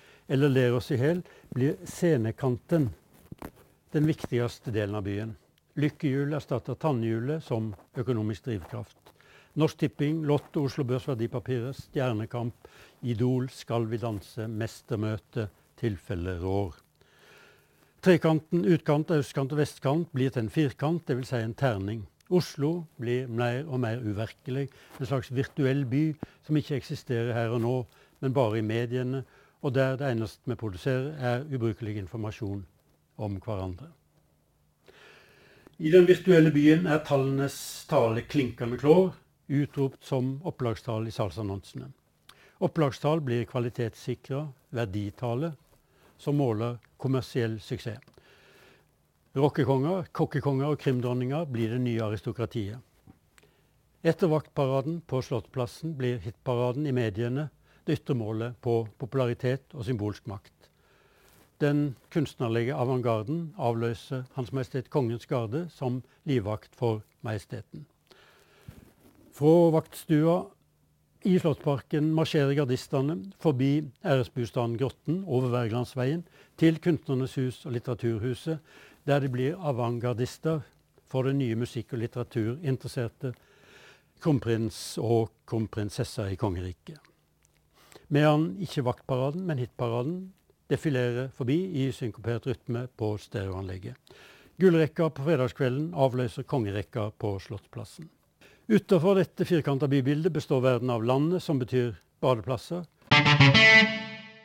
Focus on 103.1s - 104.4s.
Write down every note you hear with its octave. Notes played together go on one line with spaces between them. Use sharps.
D3
D3
C#3
A3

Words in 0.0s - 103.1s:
eller ler oss i hjel, blir scenekanten den viktigste delen av byen. Lykkehjul erstatter tannhjulet som økonomisk drivkraft. Norsk Tipping, Lotto, Oslo Børs Verdipapirer, Stjernekamp, Idol, Skal vi danse, Mestermøte, Tilfelle rår. Trekanten, utkant, østkant og vestkant blir til en firkant, dvs. Si en terning. Oslo blir mer og mer uvirkelig, en slags virtuell by som ikke eksisterer her og nå, men bare i mediene, og der det eneste vi produserer, er ubrukelig informasjon om hverandre. I den virtuelle byen er tallenes tale klinkende klår, utropt som opplagstall i salgsannonsene. Opplagstall blir kvalitetssikra verditale, som måler kommersiell suksess. Rockekonger, kokkekonger og krimdronninger blir det nye aristokratiet. Etter vaktparaden på Slottsplassen blir hitparaden i mediene det ytre målet på popularitet og symbolsk makt. Den kunstnerlige avantgarden avløser Hans Majestet Kongens Garde som livvakt for Majesteten. Fra vaktstua i Slottsparken marsjerer gardistene forbi æresbostaden Grotten over Wergelandsveien til Kunstnernes hus og Litteraturhuset, der de blir avantgardister for den nye musikk- og litteraturinteresserte kronprins og kronprinsessa i kongeriket. Medan ikke vaktparaden, men hitparaden defilerer forbi i synkopert rytme på stereoanlegget. Gullrekka på fredagskvelden avløser kongerekka på Slottsplassen. Utafor dette firkanta bybildet består verden av landet, som betyr badeplasser.